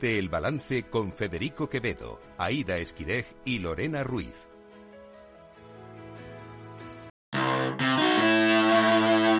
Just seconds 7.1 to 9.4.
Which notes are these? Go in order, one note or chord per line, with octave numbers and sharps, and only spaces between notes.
C2
C3
D#4 F#4
A2 E4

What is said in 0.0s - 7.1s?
de El Balance con Federico Quevedo, Aida Esquirej y Lorena Ruiz.